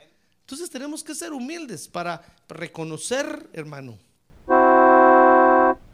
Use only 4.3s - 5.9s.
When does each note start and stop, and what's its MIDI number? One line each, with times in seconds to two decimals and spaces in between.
4.50 5.71 60
4.50 5.71 64
4.50 5.71 66
4.50 5.71 72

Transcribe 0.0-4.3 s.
Entonces tenemos que ser humildes para reconocer, hermano,